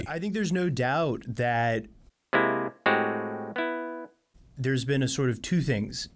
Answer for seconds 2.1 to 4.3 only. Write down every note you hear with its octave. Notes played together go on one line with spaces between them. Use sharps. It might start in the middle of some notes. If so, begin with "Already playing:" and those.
C3 G#3 A#3 E4
A2 G#3 C4 F#4 G4
B3 E4